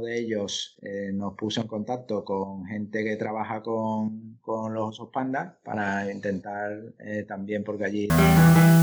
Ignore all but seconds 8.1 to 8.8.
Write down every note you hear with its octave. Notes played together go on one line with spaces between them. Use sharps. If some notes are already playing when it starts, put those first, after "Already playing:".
Already playing: E2
G3
E3
E3